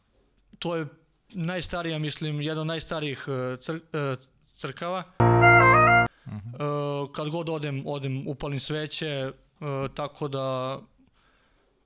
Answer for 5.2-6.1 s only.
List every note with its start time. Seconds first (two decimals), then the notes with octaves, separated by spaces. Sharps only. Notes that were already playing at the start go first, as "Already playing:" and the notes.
Already playing: A#1 A#2 A#3
5.42 F5
5.61 C5
5.74 D#5
5.87 F5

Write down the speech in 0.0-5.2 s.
to je najstarija, mislim, jedan od najstarijih cr, crkava.